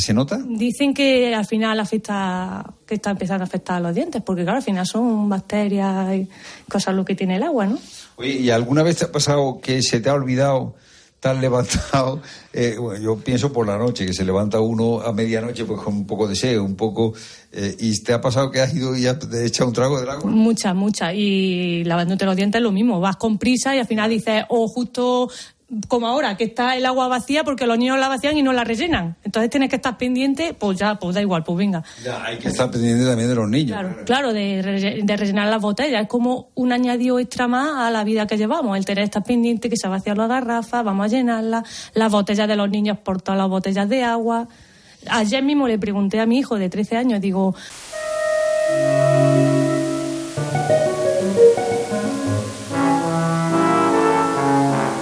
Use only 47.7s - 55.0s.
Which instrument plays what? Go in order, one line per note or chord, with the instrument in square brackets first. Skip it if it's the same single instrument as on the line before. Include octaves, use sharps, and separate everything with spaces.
[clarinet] D#5 [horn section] E5
[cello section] C#3 F#4 [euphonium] E4
[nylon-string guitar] D3
F#5
D#5
F#4
C#5
G3
A#4
F#5
F#5
G#3
C#4
G#2
[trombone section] C3 E3 C#4
E3
A#2 G3 A#3 C#4 E4
F#2 E3 A4
C#3
C2 A2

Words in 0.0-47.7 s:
¿Se nota? Dicen que al final afecta, que está empezando a afectar a los dientes, porque claro, al final son bacterias y cosas lo que tiene el agua, ¿no? Oye, ¿y alguna vez te ha pasado que se te ha olvidado tan levantado, eh, yo pienso por la noche, que se levanta uno a medianoche pues con un poco de sed, un poco... Eh, ¿Y te ha pasado que has ido y has echado un trago del agua? Muchas, muchas. Y lavándote los dientes es lo mismo. Vas con prisa y al final dices, oh, justo como ahora, que está el agua vacía porque los niños la vacían y no la rellenan. Entonces tienes que estar pendiente, pues ya, pues da igual, pues venga. Ya, hay que estar pendiente también de los niños. Claro, de, rellenar las botellas. Es como un añadido extra más a la vida que llevamos. El tener que estar pendiente, que se vacían las garrafas, vamos a llenarlas, las botellas de los niños por todas las botellas de agua. Ayer mismo le pregunté a mi hijo de 13 años, digo,